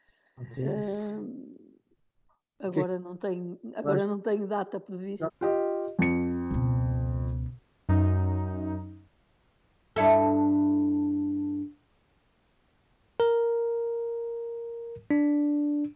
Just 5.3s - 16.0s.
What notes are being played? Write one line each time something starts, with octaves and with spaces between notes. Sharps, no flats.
F4 G4 D#5
F2 C#7
C#2 B2
F#2 D#4
G2 E4 A4
A#4
D4